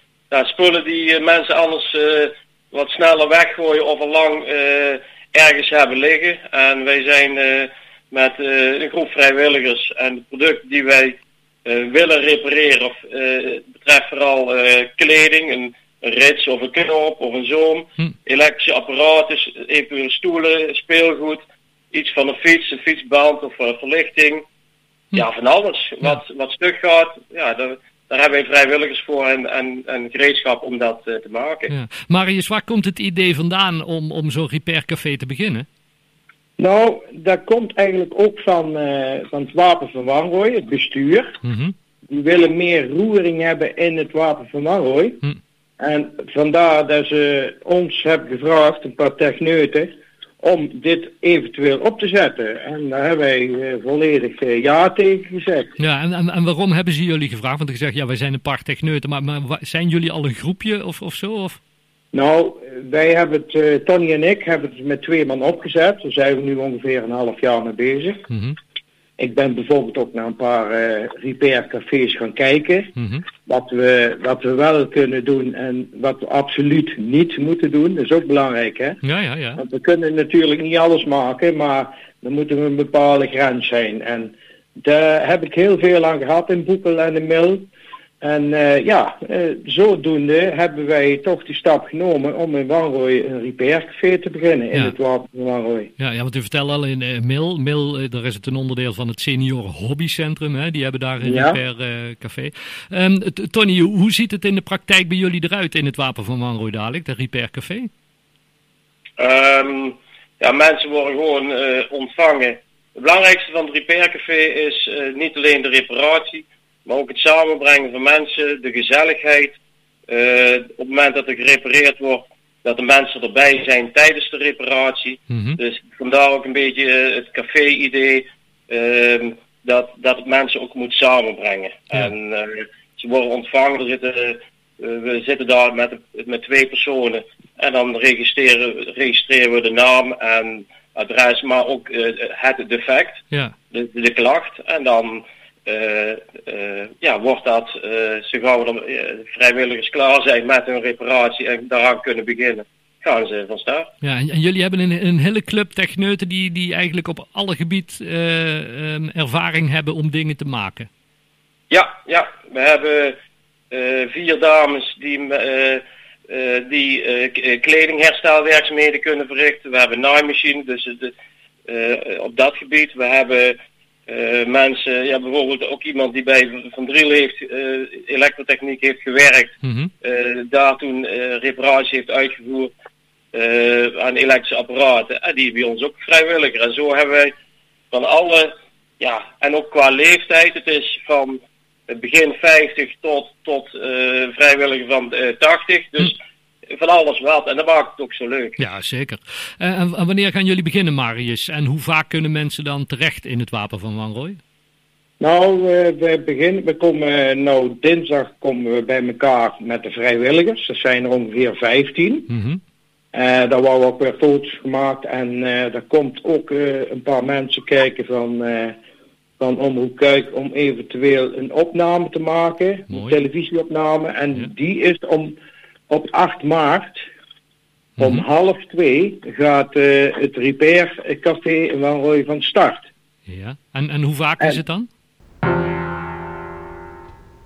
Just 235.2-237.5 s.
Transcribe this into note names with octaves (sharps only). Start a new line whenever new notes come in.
E2 C3 F3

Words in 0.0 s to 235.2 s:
ja, spullen die uh, mensen anders uh, wat sneller weggooien of al lang ergens hebben liggen. En wij zijn met een groep vrijwilligers en de producten die wij willen repareren, of betreft vooral kleding, een, een rits of een knop of een zoom, Hm. elektrische apparaten, eventueel stoelen, speelgoed, iets van een fiets, een fietsband of uh, verlichting. Ja, van alles. Wat, wat stuk gaat, ja, daar, daar hebben wij vrijwilligers voor en, en, en gereedschap om dat uh, te maken. Ja. Marius, waar komt het idee vandaan om, om zo'n Repair Café te beginnen? Nou, dat komt eigenlijk ook van, uh, van het Wapen van Wanrooy, het bestuur. Mhm. Die willen meer roering hebben in het Wapen van Wanrooy. Hm. En vandaar dat ze ons hebben gevraagd, een paar techneuten, om dit eventueel op te zetten. En daar hebben wij uh, volledig uh, ja tegen gezegd. Ja, en, en, en waarom hebben ze jullie gevraagd? Want ik zeg, ja, wij zijn een paar techneuten, maar, maar zijn jullie al een groepje of, of zo? Of? Nou, wij hebben het, uh, Tony en ik hebben het met twee man opgezet. Daar zijn we nu ongeveer een half jaar mee bezig. Mhm. Ik ben bijvoorbeeld ook naar een paar uh, repaircafés gaan kijken. Mhm. Wat, we, wat we wel kunnen doen en wat we absoluut niet moeten doen. Dat is ook belangrijk, hè? Ja, ja, ja. Want we kunnen natuurlijk niet alles maken, maar er moet een bepaalde grens zijn. En daar heb ik heel veel aan gehad in Boekel en de Mil. En uh, ja, uh, zodoende hebben wij toch die stap genomen om in Wanrooy een repaircafé te beginnen in Ja. het wapen van Wanrooy. Ja, ja, want u vertelde al in uh, Mil, Mil uh, daar is het een onderdeel van het senioren hobbycentrum, hè? die hebben daar een Ja. repair uh, café. Um, t- Tony, hoe ziet het in de praktijk bij jullie eruit in het Wapen van Wanrooy dadelijk, dat repair café? Um, ja, mensen worden gewoon uh, ontvangen. Het belangrijkste van het repaircafé is uh, niet alleen de reparatie, maar ook het samenbrengen van mensen, de gezelligheid. Uh, op het moment dat er gerepareerd wordt, dat de mensen erbij zijn tijdens de reparatie. Mhm. Dus vandaar ook een beetje eh, het café-idee ehm, dat, dat het mensen ook moet samenbrengen. Ja. En eh, ze worden ontvangen, er zitten, eh, we zitten daar met, met twee personen en dan registreren, registreren we de naam en adres, maar ook eh, het defect, Ja, de, de klacht. En dan eh, eh, ja, wordt dat, eh, zo gauw eh, vrijwilligers klaar zijn met hun reparatie en daaraan kunnen beginnen, gaan ze van start. ja en, en jullie hebben een, een hele club techneuten die, die eigenlijk op alle gebied eh, um, ervaring hebben om dingen te maken. Ja, ja, we hebben uh, vier dames die, uh, die kledingherstelwerkzaamheden kunnen verrichten. We hebben een naaimachine, dus de, op dat gebied. We hebben mensen, ja, bijvoorbeeld ook iemand die bij Van Driel heeft, elektrotechniek heeft gewerkt. Mhm. daar toen reparatie heeft uitgevoerd aan elektrische apparaten. En die bij ons ook vrijwilliger. En zo hebben wij van alle, ja, en ook qua leeftijd, het is van begin 50 tot, tot vrijwilliger van uh, 80. Dus hm. Van alles wat. En dat maakt het ook zo leuk. Ja, zeker. Uh, en, en, wanneer gaan jullie beginnen, Marius? En hoe vaak kunnen mensen dan terecht in het Wapen van Wanrooy? Nou, we beginnen, we komen, nou dinsdag komen we bij elkaar met de vrijwilligers. Dat zijn er ongeveer 15. Mm -hmm. Uh, daar worden ook weer foto's gemaakt en uh, er komt ook uh, een paar mensen kijken van, van Omroep Kuik om eventueel een opname te maken, Mooi. een televisieopname. En Ja. die is om, op 8 maart om Mhm. half twee gaat het Repair Café in Wanrooy van start. Ja. En, en hoe vaak En- is het dan?